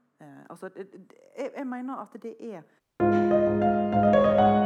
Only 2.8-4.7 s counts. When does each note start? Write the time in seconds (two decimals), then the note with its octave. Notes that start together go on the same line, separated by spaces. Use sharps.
3.00 G#2 F4
3.31 D#5
3.47 G#2
3.62 F5
3.92 G#2 F5
4.03 D#5
4.13 C#5
4.24 D#5
4.38 G#2 F#5